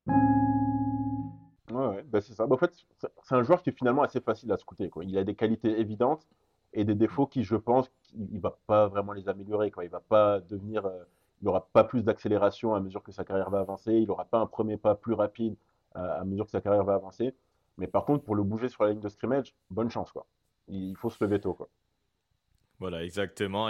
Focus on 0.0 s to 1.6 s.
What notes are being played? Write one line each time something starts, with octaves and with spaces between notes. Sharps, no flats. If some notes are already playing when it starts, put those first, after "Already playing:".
C#2 A2 E3 C4 C#4 G#5